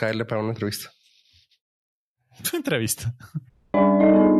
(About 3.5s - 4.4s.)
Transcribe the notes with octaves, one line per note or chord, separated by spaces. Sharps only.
G3 D4 D5
D#4 D#5
B3 D4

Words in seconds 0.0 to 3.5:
caerle para una entrevista. Entrevista.